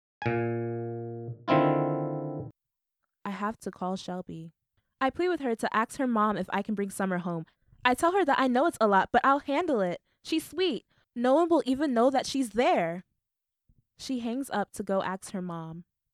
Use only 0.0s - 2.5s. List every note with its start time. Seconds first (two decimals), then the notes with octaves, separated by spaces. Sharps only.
0.22 A#2 G#5
1.48 D3 D#3 C4 E4 F4